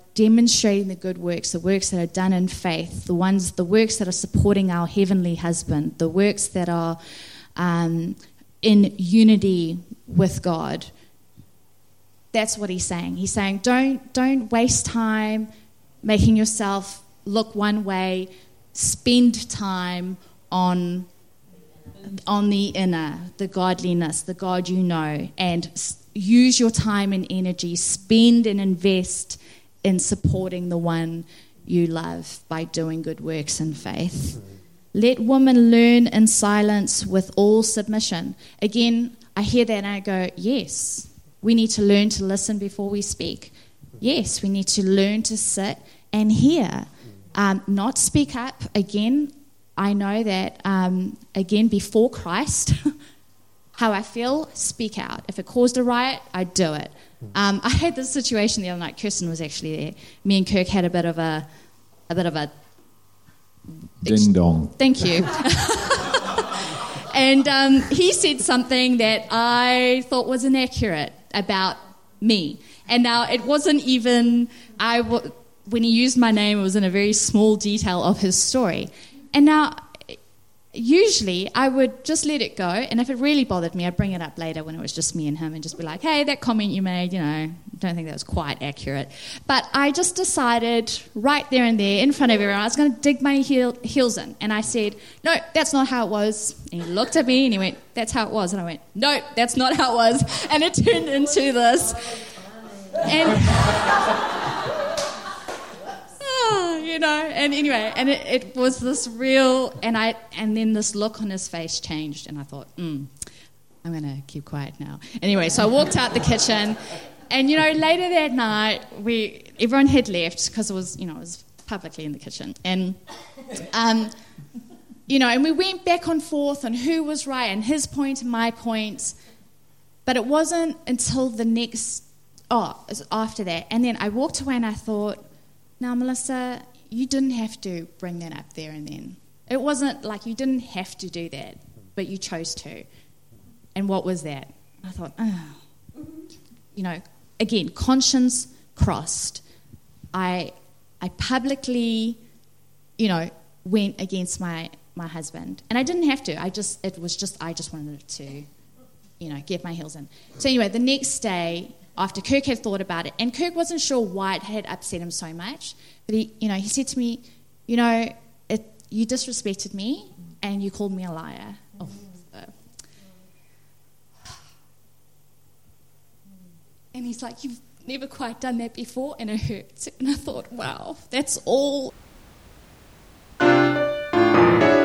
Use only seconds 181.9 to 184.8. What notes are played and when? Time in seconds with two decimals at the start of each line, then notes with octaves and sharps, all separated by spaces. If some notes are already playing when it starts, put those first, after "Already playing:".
183.40 C3 D4 F4 F#6
183.76 D5
184.13 A2 D4 F4
184.34 G#1 F2 A#2 E3 F4 D#6
184.60 D4 E4 F#4 G#4 C#5 E5